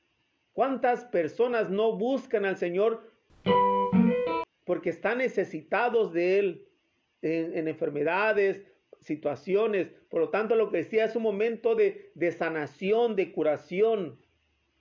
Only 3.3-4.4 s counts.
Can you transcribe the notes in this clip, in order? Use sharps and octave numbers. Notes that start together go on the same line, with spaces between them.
G3 B4 B5
F#3 A3 A#3 A#4
B4 C5
E4 A#4